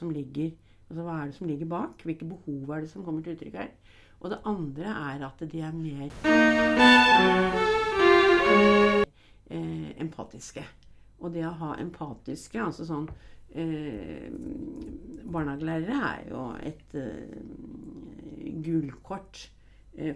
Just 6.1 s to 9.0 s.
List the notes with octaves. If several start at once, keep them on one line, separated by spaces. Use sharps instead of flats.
A#3 D#4
B3 A5
F#3
A4
F4 G4
G#3 C#5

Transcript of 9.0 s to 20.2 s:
eh, empatiske. Og det å ha empatiske, altså sånn eh, Barnehagelærere er jo et eh, gullkort eh,